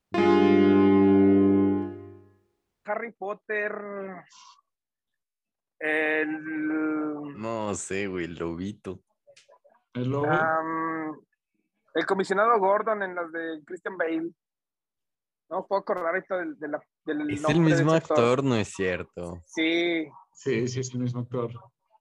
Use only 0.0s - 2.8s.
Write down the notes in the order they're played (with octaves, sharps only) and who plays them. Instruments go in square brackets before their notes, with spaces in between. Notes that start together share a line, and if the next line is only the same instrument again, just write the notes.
[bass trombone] G2 [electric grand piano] G#3 F4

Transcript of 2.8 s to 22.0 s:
Harry Potter? El, No sé, güey, el lobito. El lobo. el comisionado Gordon en las de Christian Bale. No puedo acordar ahorita del, de la- del Es el nombre mismo actor, no es cierto. Sí, Sí, sí, es el mismo actor.